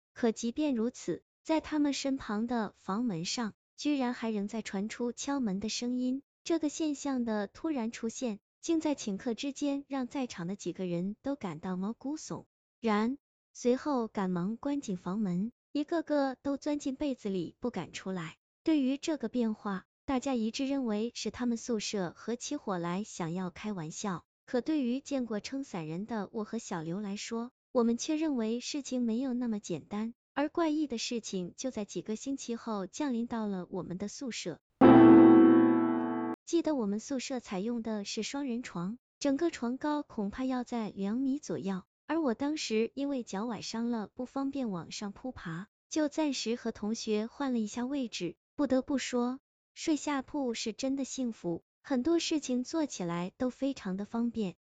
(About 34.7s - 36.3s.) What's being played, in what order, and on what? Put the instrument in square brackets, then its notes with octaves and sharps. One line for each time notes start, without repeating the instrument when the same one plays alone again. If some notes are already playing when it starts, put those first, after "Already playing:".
[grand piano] B2 A3 E4 [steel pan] C4